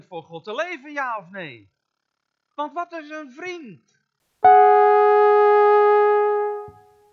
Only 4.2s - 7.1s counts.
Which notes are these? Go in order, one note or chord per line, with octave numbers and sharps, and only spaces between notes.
G#4 F#5